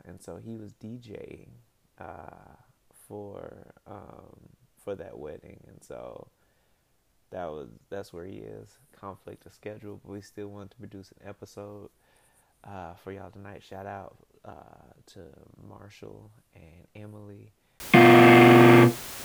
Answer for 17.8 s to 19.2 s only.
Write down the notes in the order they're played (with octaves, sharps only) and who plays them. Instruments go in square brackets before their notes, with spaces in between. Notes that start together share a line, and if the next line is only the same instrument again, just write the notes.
[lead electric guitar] B2 F4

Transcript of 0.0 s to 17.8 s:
and so he was DJing uh, for um, for that wedding, and so that was that's where he is. Conflict of schedule, but we still want to produce an episode uh, for y'all tonight. Shout out uh, to Marshall and Emily.